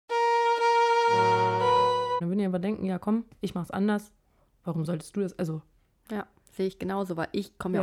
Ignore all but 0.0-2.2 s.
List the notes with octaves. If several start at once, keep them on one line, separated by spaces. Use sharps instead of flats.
A#4
A#4
A2 F#3
B4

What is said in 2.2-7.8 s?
Dann würden die einfach denken, ja komm, ich mach's anders. Warum solltest du das? Also. Ja, sehe ich genauso, weil ich komme ja.